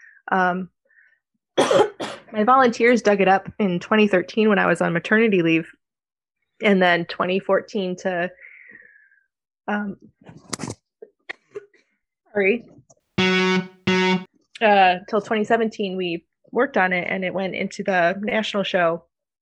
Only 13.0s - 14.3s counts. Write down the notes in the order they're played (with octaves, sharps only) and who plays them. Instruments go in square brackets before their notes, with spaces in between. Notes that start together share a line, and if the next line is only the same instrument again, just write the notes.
[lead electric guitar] F#3
F#3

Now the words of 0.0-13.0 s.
Um, my volunteers dug it up in 2013 when i was on maternity leave and then 2014 to um, sorry